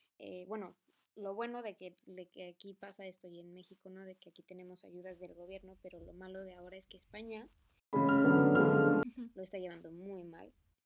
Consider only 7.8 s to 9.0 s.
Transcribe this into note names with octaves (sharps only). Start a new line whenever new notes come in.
C#3 G#3 C#4 B5
F6
D3 F#3 B3 D4
D3 F3 G#3 D4 F6
A3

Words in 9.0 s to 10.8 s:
lo está llevando muy mal